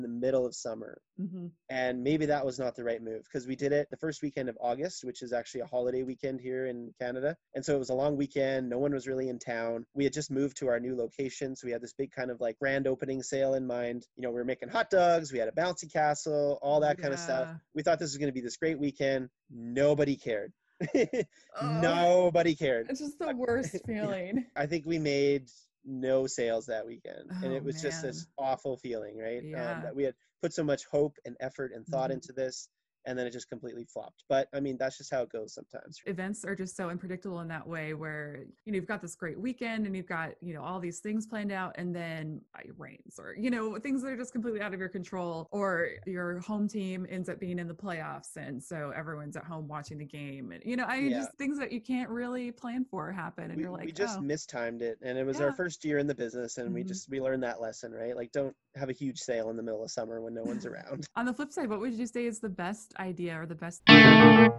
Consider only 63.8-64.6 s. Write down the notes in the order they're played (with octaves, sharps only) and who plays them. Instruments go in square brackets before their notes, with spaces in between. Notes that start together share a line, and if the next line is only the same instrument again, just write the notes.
[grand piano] A#2 D3 [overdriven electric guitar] A3
[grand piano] C3 D#3
A#2 D3
A#2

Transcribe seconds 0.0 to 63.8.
the middle of summer. hmm And maybe that was not the right move because we did it the first weekend of August, which is actually a holiday weekend here in Canada. And so it was a long weekend. No one was really in town. We had just moved to our new location. So we had this big kind of like grand opening sale in mind. You know, we were making hot dogs, we had a bouncy castle, all that kind of stuff. We thought this was going to be this great weekend. Nobody cared. Oh. Nobody cared. It's just the worst feeling. I think we made no sales that weekend. and Oh, it was just this awful feeling, right? Yeah. Um, that we had put so much hope and effort and thought Mhm. into this, and then it just completely flopped. But I mean, that's just how it goes sometimes. events are just so unpredictable in that way where you know you've got this great weekend and you've got you know all these things planned out and then it rains or you know things that are just completely out of your control or your home team ends up being in the playoffs and so everyone's at home watching the game and you know i Yeah. just things that you can't really plan for happen and We, you're like we just oh, mistimed it, and it was Yeah. our first year in the business, and we Mhm. just we learned that lesson, right? Like, don't have a huge sale in the middle of summer when no one's around. on the flip side what would you say is the best idea or the best